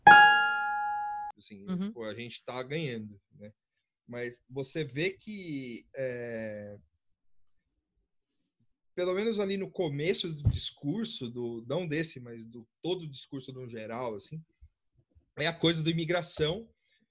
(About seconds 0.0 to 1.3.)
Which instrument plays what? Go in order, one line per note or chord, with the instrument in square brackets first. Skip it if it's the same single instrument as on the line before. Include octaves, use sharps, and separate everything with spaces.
[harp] G#5 F6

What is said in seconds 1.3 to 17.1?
Assim, uhum. a gente está ganhando, né? Mas você vê que é, pelo menos ali no começo do discurso, do não desse, mas do todo o discurso no geral, assim, é a coisa da imigração.